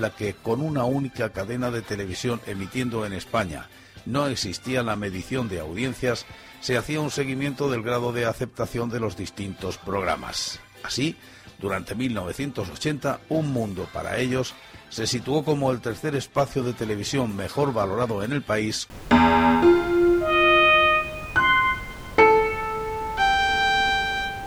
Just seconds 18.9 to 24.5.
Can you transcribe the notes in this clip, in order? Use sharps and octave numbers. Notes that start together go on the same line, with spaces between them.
E2
F4
D#5
C6 F#6
A4 C#7
G5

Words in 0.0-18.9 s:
la que con una única cadena de televisión emitiendo en España no existía la medición de audiencias, se hacía un seguimiento del grado de aceptación de los distintos programas. Así, durante 1980, Un Mundo para ellos se situó como el tercer espacio de televisión mejor valorado en el país